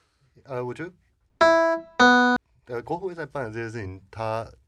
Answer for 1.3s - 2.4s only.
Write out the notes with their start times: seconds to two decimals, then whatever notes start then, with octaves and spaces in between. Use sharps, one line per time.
1.41 E4
2.00 B3